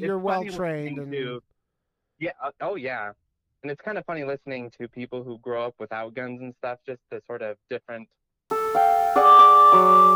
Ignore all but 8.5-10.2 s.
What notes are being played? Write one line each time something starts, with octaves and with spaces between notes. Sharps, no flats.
A4
F5 G5
G#4 D5 F#5
D6
F#3 D6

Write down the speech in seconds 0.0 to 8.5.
you're funny well-trained listening to- yeah. uh, Oh yeah. And it's kind of funny listening to people who grow up without guns and stuff, just the sort of different